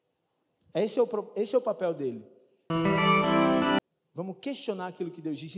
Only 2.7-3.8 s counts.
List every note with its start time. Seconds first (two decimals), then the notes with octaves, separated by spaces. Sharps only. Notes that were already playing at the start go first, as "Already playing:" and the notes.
Already playing: E3
2.85 G3
2.98 A4 D5
3.23 C4 E4
3.62 G3 D4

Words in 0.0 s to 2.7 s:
Esse é o, esse é o papel dele.